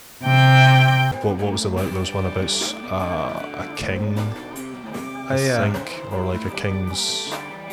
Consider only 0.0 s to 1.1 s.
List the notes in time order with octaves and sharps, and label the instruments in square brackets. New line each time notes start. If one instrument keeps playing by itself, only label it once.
[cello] C3 G5